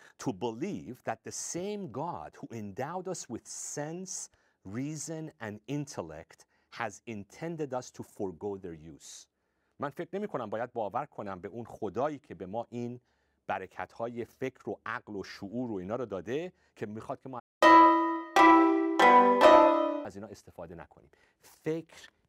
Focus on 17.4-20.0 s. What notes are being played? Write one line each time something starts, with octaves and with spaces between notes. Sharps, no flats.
E4 D#5
E4 G4
G3 B3
D4 E4 F#4 D#5